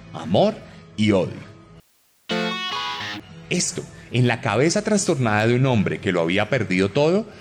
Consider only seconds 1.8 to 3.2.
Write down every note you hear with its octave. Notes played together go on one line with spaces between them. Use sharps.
F3 A3 F4 F#4
C#6
G#4 B4 B5 C#6
G#2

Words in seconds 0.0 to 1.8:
amor y odio.